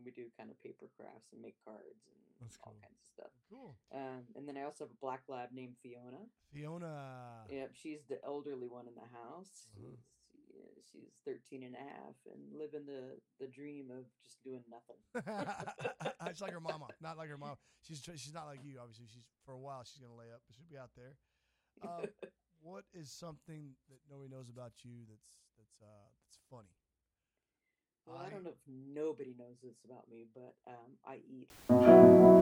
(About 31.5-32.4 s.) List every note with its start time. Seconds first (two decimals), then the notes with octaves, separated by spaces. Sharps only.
31.69 B2
31.86 F#3 B3 E4
32.01 B2
32.18 F#3 B3 E4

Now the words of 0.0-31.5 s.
We do kind of paper crafts and make cards and That's all cool. kinds of stuff. Cool. Um, and then I also have a black lab named Fiona. Fiona. Yep, she's the elderly one in the house. Uh-huh. She's, she's 13 and a half and living the the dream of just doing nothing. it's like her mama, not like her mom. She's she's not like you. Obviously, she's for a while she's gonna lay up, but she'll be out there. Um, what is something that nobody knows about you that's that's uh, that's funny? Well, I, I- don't know if nobody knows this about me, but um, I eat